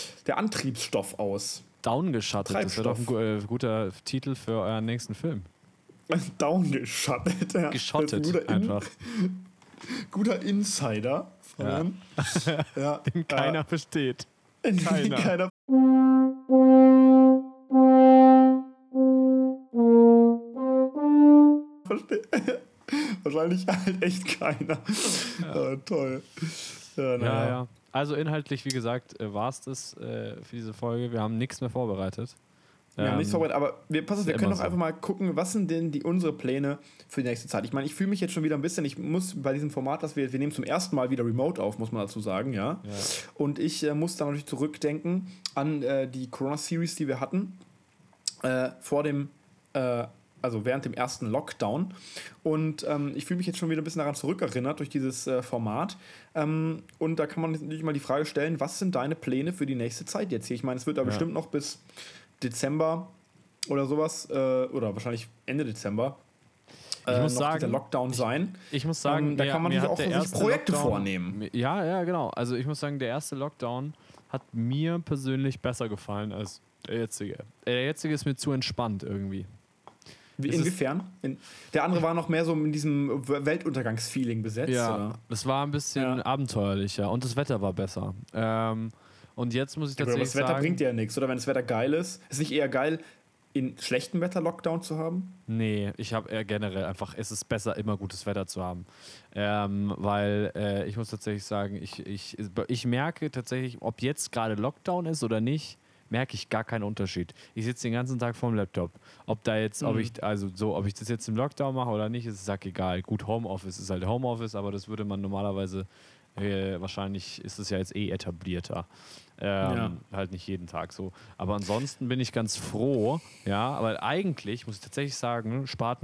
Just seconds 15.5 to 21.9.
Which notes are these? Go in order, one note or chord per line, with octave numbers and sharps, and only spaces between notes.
C4
C4
C4
C4
A#3
C4
D4